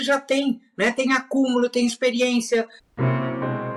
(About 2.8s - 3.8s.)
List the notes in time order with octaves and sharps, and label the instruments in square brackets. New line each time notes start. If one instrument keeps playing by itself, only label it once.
[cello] C3 [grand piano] F#3 A#3 C#4 E4
[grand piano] B2 G#3 C4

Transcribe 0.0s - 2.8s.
já tem, né? Tem acúmulo, tem experiência.